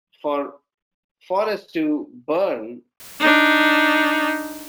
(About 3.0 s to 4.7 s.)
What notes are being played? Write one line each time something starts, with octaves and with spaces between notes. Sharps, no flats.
D4 D#4